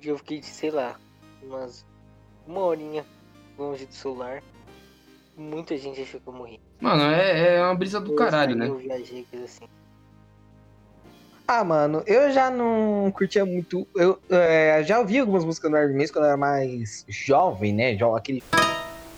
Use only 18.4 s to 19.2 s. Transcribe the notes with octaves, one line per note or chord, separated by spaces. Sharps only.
E4 D#5 A#5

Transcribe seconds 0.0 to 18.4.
dia eu fiquei, sei lá, umas. Uma horinha longe do celular. Muita gente achou que eu morri. Mano, é, é uma brisa do Eu caralho, né? Eu viajei, coisa assim. Ah, mano, eu já não curtia muito. Eu é, já ouvi algumas músicas do Marilyn Manson quando eu era mais jovem, né? Jo- Aquele